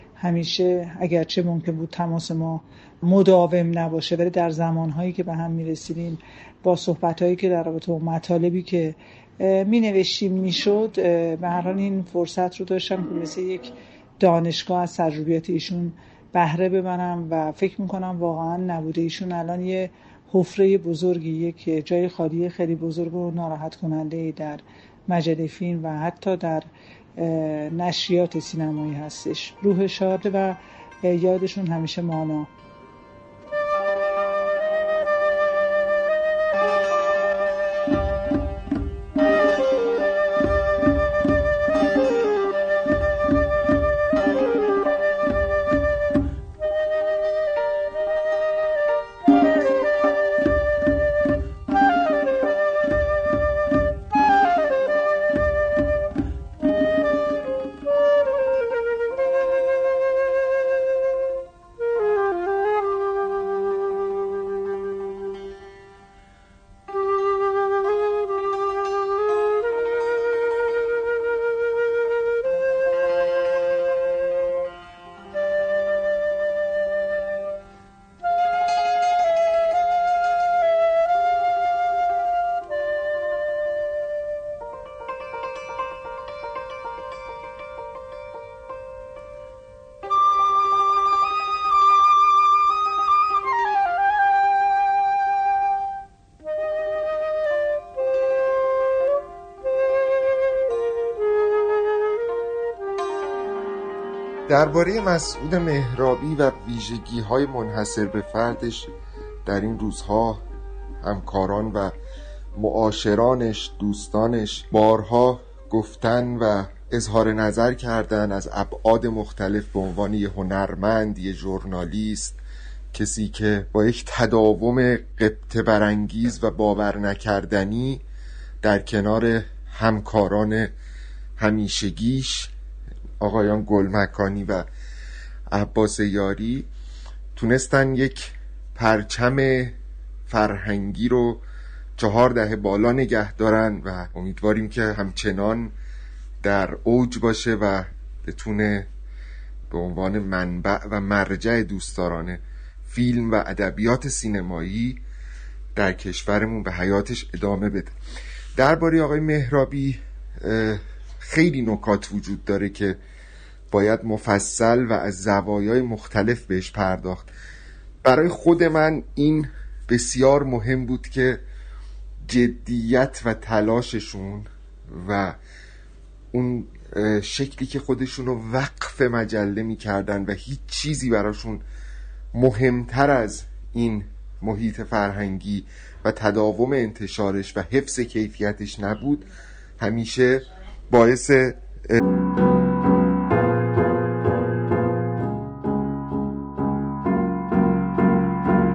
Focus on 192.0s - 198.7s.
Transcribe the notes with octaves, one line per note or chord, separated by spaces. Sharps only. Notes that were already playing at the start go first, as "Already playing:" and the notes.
Already playing: C#2 C#3 F#3 B3
C#2 C#3 F#3 B3
C#2 C#3 F#3 B3
A#2 F3 B3 F4 G#4
A#2 F3 B3 F4 G#4
A#2 F3 B3 F4 G#4
A#2 F3 B3 F4 G#4
C#2 C#3 G#3
C#2 C#3 G#3
C#2 C#3 G#3
C#2 C#3 G#3
C#2 C#3 F#3 A#3 F4
C#2 C#3 F#3 A#3 F4
C#2 C#3 F#3 A#3 F4
C#2 C#3 F#3 A#3 F4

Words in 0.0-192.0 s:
همیشه اگرچه ممکن بود تماس ما مداوم نباشه. ولی در زمانهایی که به هم می‌رسیدیم با صحبتهایی که در رابطه با مطالبی که می نوشتیم می شد به هر حال این فرصت رو داشتم که مثل یک دانشگاه از تجربیات ایشون بهره ببرم و فکر می‌کنم واقعا نبوده. ایشون الان یه حفره بزرگی یک جای خالی خیلی بزرگ و ناراحت کننده در مجله فیلم و حتی در نشریات سینمایی هستش. روح شاد و یادشون همیشه مانا. درباره مسعود مهرابی و ویژگی های منحصر به فردش در این روزها همکاران و معاشرانش دوستانش بارها گفتن و اظهار نظر کردن از ابعاد مختلف به عنوان یه هنرمند یه ژورنالیست کسی که با یک تداوم قبطه برانگیز و باور نکردنی در کنار همکاران همیشگیش آقایان گلمکانی و عباس یاری تونستن یک پرچم فرهنگی رو چهار دهه بالا نگه دارن و امیدواریم که همچنان در اوج باشه و بتونه به عنوان منبع و مرجع دوستداران فیلم و ادبیات سینمایی در کشورمون به حیاتش ادامه بده. درباره آقای مهرابی خیلی نکات وجود داره که باید مفصل و از زوایای مختلف بهش پرداخت. برای خود من این بسیار مهم بود که جدیت و تلاششون و اون شکلی که خودشون رو وقف مجله می‌کردن و هیچ چیزی براشون مهمتر از این محیط فرهنگی و تداوم انتشارش و حفظ کیفیتش نبود همیشه باعث